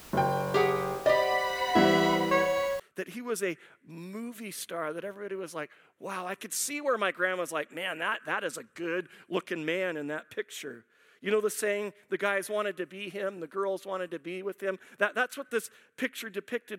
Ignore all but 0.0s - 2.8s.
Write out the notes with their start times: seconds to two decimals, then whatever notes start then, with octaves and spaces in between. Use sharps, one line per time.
0.13 F#1 G5
0.54 G4 G#4 F#5
1.06 G4 C5 D5 D#5 F#5 B5
1.75 E3 G3 B3 E5
2.31 C#5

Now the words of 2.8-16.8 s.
that he was a movie star, that everybody was like, wow, I could see where my grandma's like, man, that, that is a good looking man in that picture. You know the saying, the guys wanted to be him, the girls wanted to be with him? That, that's what this picture depicted.